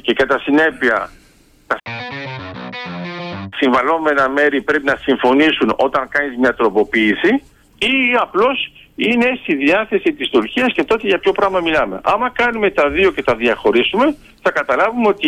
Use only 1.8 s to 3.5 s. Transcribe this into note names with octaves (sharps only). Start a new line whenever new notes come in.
A#2
B3
C#3
C3
F#2
B1
B3
F2
F3
F3
G2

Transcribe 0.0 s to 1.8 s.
και κατά συνέπεια τα